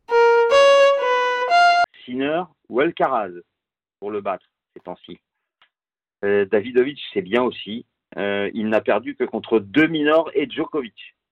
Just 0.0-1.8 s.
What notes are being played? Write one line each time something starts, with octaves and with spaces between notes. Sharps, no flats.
A#4
C#5
B4
F5